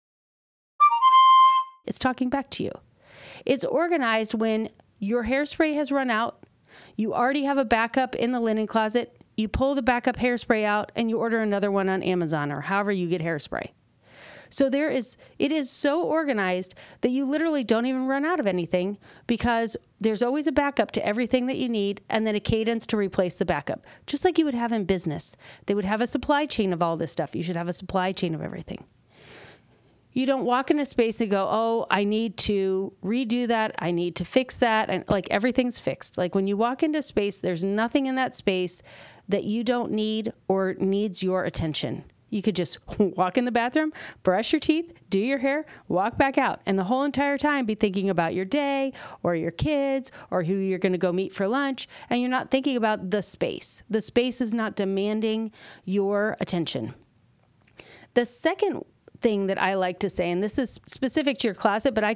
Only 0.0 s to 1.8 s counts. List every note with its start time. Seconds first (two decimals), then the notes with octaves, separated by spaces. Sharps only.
0.80 D6
0.90 A#5
1.01 C6
1.11 C6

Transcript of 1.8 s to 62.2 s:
It's talking back to you. It's organized when your hairspray has run out, you already have a backup in the linen closet, you pull the backup hairspray out and you order another one on Amazon or however you get hairspray. So there is it is so organized that you literally don't even run out of anything because there's always a backup to everything that you need and then a cadence to replace the backup. Just like you would have in business. They would have a supply chain of all this stuff. You should have a supply chain of everything. You don't walk in a space and go, "Oh, I need to redo that. I need to fix that." And like everything's fixed. Like when you walk into space, there's nothing in that space that you don't need or needs your attention. You could just walk in the bathroom, brush your teeth, do your hair, walk back out, and the whole entire time be thinking about your day or your kids or who you're going to go meet for lunch. And you're not thinking about the space. The space is not demanding your attention. The second thing that I like to say, and this is specific to your closet, but I